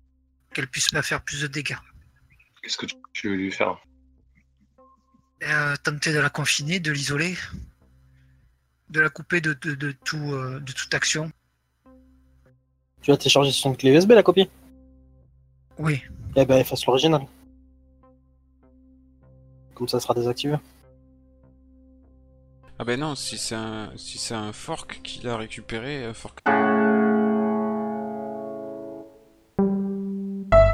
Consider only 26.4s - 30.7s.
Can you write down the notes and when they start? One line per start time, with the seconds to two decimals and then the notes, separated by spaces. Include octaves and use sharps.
26.46 A2 C#3 F#5 A5
29.59 G3
30.52 G1 E5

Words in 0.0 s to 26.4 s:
qu'elle puisse pas faire plus de dégâts. Qu'est-ce que tu- tu veux lui faire? Euh, tenter de la confiner, de l'isoler, de la couper de, de, de tout, euh, de toute action. Tu vas télécharger sur une clé USB la copie? Oui, Eh ben efface l'original. Comme ça sera désactivé. Ah ben non, si c'est un, si c'est un fork qu'il a récupéré, euh, fork